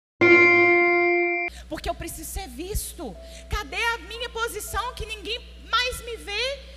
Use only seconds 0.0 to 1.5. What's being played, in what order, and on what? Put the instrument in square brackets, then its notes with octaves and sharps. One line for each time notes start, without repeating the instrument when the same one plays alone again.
[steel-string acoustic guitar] F4 [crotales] C7 D7